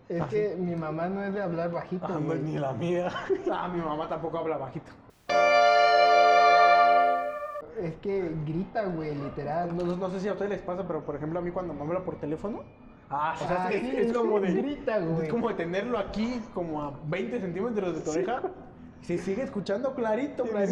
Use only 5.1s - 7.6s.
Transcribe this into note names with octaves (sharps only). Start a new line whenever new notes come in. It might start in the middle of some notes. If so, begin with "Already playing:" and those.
F2 D5 F5 D6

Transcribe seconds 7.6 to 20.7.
Es que grita, güey, literal. No, no sé si a ustedes les pasa, pero por ejemplo a mí cuando me habla por teléfono, Ah, o sea, Ah, es, sí, es como de... grita, güey. Es como de tenerlo aquí, como a 20 centímetros de tu oreja. Se sigue escuchando clarito, ni clarito.